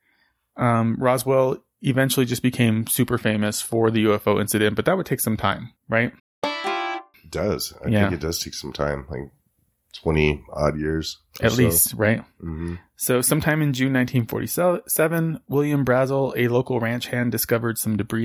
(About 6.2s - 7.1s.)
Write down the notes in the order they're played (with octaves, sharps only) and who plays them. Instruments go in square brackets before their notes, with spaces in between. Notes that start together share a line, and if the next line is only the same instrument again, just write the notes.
[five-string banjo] D4 [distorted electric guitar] E4 [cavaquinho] C#6
[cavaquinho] F4 G4